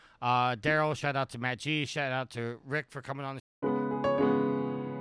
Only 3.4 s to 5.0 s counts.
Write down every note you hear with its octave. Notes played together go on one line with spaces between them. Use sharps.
C#3 G#3 B3 B4
G#4
C#5
C#3 G#3 B3 C#5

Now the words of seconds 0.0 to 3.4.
uh Daryl, shout out to Matt G, shout out to Rick for coming on the